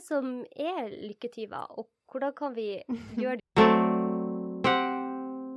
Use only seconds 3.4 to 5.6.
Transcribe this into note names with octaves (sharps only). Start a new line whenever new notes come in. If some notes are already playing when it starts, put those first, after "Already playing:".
F#3 A3 C4 D5
C4 G4 F#5